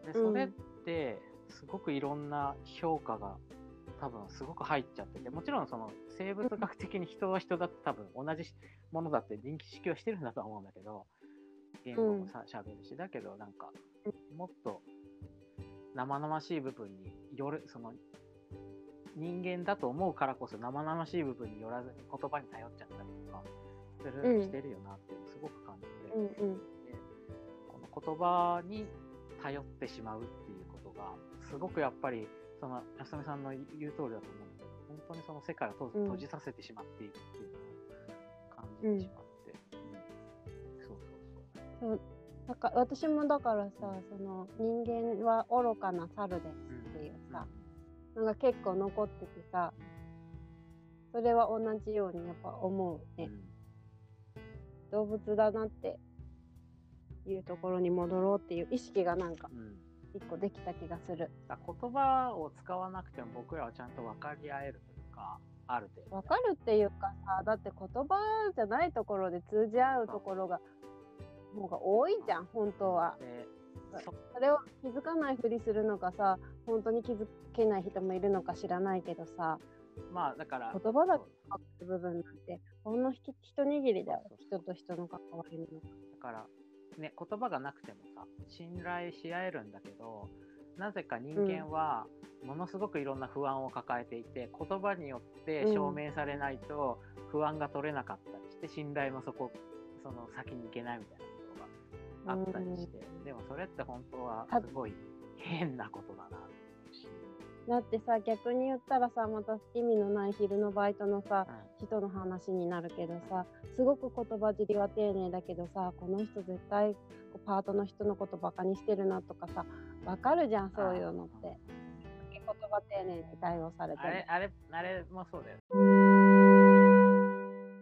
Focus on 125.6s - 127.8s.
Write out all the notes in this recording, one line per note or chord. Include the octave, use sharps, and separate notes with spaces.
G3 B4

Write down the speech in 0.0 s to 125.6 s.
うん、でそれってすごくいろんな評価が多分すごく入っちゃっててもちろんその生物学的に人は人だって多分同じものだって認識はしてるんだとは思うんだけど言語もさ喋るしだけどなんかもっと生々しい部分によるその人間だと思うからこそ生々しい部分によらずに言葉に頼っちゃったりとかする、うんしてるよなっていうのをすごく感じて、うんうん。でこの言葉に頼ってしまうっていうことがすごくやっぱりその安富さんの言う通りだと思うんだけど本当にその世界を閉じさせてしまっているっていうのを感じてしまって、うん。そうそうそうだから私もだからさその人間は愚かな猿ですっていうさ、のが結構残っててさそれは同じようにやっぱ思うね、うん。動物だなっていうところに戻ろうっていう意識がなんかうん。一個できた気がする。だから言葉を使わなくても僕らはちゃんと分かり合えるというかある程度わかるっていうかさだって言葉じゃないところで通じ合うところがもうが多いじゃん本当は。でそそれを気づかないふりするのかさ本当に気づけない人もいるのか知らないけどさ。まあだから言葉だけ部分なんてほんのひ一握りだよ。人と人の関わりのだからね言葉がなくてもさ信頼し合えるんだけどなぜか人間はものすごくいろんな不安を抱えていて言葉によって証明されないと不安が取れなかったりして信頼もそこその先に行けないみたいなあったりしてでもそれって本当はすごい変なことだなと思うし、だってさ逆に言ったらさまた意味のない昼のバイトのさうん。人の話になるけどさすごく言葉尻は丁寧だけどさこの人絶対パートの人のことバカにしてるなとかさわかるじゃんそういうのって。言葉丁寧に対応されてあれ、あれ、あれもそうだよ。